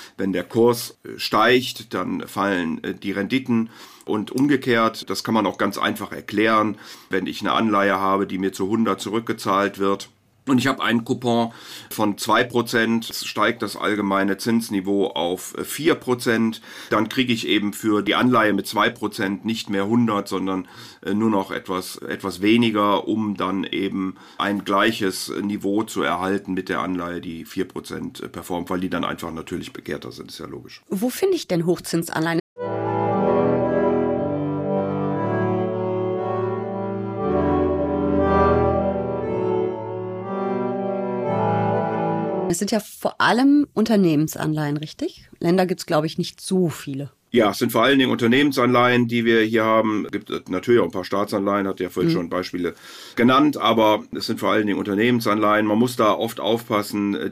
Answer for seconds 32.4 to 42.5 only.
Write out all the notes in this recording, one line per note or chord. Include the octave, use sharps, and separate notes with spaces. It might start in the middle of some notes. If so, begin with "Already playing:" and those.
A2 E3 G3 B4
A4
E2 B2 G3 G4
F#4
D4
E2 B2 G3 E4
G2 D3 G3
G2 D3 G3 E4
F#4
A4
G4
A2 F#3 E4
A2 F#3
A2 G3 F#4
A2 G3
E2 D3 G3 G4
F#4
E4
F#4
E2 D3 G3
E2 B2 G3 G4
E2 B2 G3
A2 F#3 A4
A2 F#3
B2 G3 G4
B2 G3
A2 E3 G3 A4
A2 E3 G3 B4
A4
A2 F#3 A4